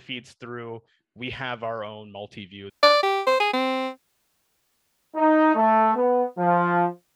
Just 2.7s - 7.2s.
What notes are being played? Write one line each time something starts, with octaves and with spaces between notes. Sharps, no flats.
D5
G4
C5
G#4
C4
D#4
A3
B3
F3